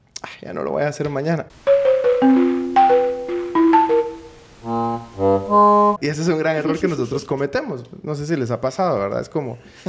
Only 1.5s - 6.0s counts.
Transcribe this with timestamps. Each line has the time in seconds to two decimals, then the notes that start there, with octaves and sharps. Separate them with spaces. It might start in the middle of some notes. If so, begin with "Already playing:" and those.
1.67 C#5
1.85 C5
2.04 B4
2.22 C4
2.36 F4
2.76 G5
2.89 B4
3.29 F4
3.55 E4
3.73 A5
3.89 A#4
4.61 A#2
5.15 G2
5.48 G#3